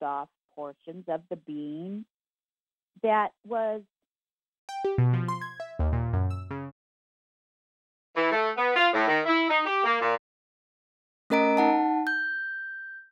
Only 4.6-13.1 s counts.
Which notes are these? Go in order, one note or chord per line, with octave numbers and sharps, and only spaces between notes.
G5
G4
B2
F3
C6
G#6
E5
D#2
A#2
F#2
E6
C#3
E3
A3
B3
F4
A2
D#3
E4
D#4
G4
A#3
A#2
A3 C#4 A#4 D#5 A#5 D7
D#4 F#5 A5
G6